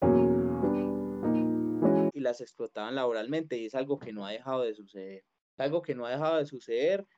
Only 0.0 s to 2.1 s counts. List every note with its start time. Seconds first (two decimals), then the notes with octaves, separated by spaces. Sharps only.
0.02 E2 B2 F#3 A#3 C#4
0.62 G3 B3 D4
1.23 A#2 F3 A#3 D#4
1.82 E3 G#3 C#4 F#4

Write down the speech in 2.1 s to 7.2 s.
y las explotaban laboralmente y es algo que no ha dejado de suceder. Algo que no ha dejado de suceder.